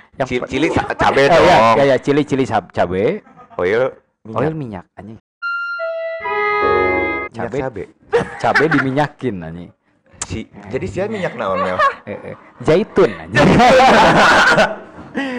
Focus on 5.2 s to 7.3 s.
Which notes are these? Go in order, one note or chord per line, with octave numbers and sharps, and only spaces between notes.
F6
E5
G#4 B5
C#2 F#2 F#4
E4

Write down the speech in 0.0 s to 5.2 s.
Yang cili cabe Eh, ya, dong. Ya, ya, chili, chili sab- cabe, oil minyak oil minyak, anjing.